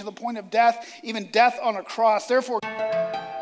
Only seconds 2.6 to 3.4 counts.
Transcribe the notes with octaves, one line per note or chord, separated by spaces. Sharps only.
A3
E5
F3
G5